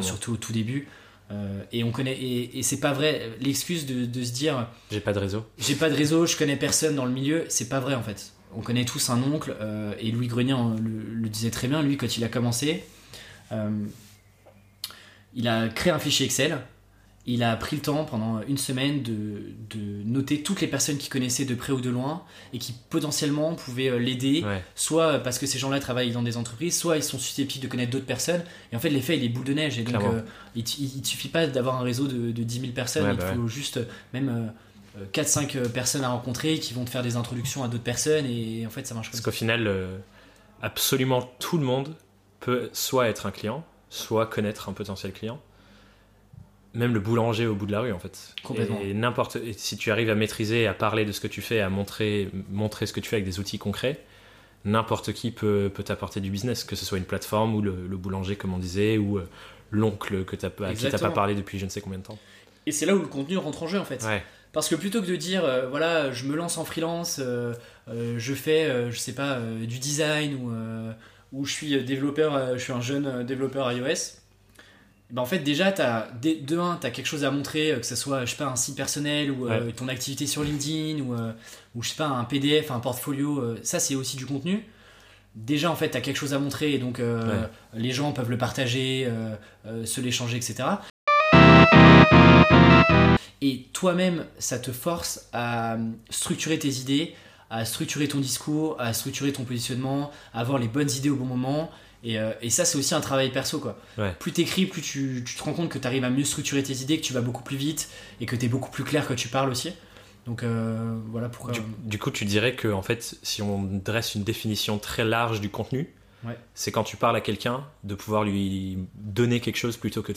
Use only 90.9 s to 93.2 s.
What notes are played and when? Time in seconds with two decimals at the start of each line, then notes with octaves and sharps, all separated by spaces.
91.08 D5
91.20 D#5
91.32 E2 C3 E3 G3 A#3 E5
91.72 E2 C3 E3 G3 A#3 D#5
92.11 E2 C3 F3 A#3
92.50 E2 C3 F3 A#3
92.70 E5
92.89 E2 B2 G3 D#5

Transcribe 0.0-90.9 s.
surtout au tout début. Et on connaît et, et c'est pas vrai l'excuse de, de se dire J'ai pas de réseau. j'ai pas de réseau, je connais personne dans le milieu, c'est pas vrai en fait. On connaît tous un oncle, euh, et Louis Grenier en- le, le disait très bien, lui quand il a commencé, euh, il a créé un fichier Excel, il a pris le temps pendant une semaine de, de noter toutes les personnes qu'il connaissait de près ou de loin, et qui potentiellement pouvaient euh, l'aider, Ouais. soit parce que ces gens-là travaillent dans des entreprises, soit ils sont susceptibles de connaître d'autres personnes, et en fait l'effet il est boule de neige, et donc euh, il, il, il suffit pas d'avoir un réseau de, de 10 000 personnes, Ouais, il bah faut juste même... euh, 4-5 personnes à rencontrer qui vont te faire des introductions à d'autres personnes et en fait ça marche comme Parce qu'au final, euh, absolument tout le monde peut soit être un client, soit connaître un potentiel client. Même le boulanger au bout de la rue, en fait. Complètement. Et n'importe, si tu arrives à maîtriser, à parler de ce que tu fais, à montrer, montrer ce que tu fais avec des outils concrets, n'importe qui peut, peut t'apporter du business, que ce soit une plateforme ou le, le boulanger, comme on disait, ou euh, l'oncle que t'as, à qui t'as pas parlé depuis je ne sais combien de temps. Et c'est là où le contenu rentre en jeu en fait. Ouais, Parce que plutôt que de dire euh, voilà je me lance en freelance, euh, euh, je fais euh, je sais pas euh, du design ou euh, ou je suis développeur, euh, je suis un jeune développeur iOS. Ben en fait déjà t'as dé- de un t'as quelque chose à montrer que ce soit je sais pas un site personnel ou euh, ton activité sur LinkedIn ou euh, ou je sais pas un PDF un portfolio euh, ça c'est aussi du contenu déjà en fait t'as quelque chose à montrer et donc euh, les gens peuvent le partager euh, euh, se l'échanger etc